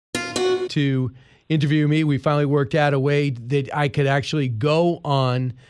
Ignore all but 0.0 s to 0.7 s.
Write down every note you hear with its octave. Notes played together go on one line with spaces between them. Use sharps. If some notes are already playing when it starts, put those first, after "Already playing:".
F4
F#4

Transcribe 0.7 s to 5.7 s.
to interview me. We finally worked out a way that I could actually go on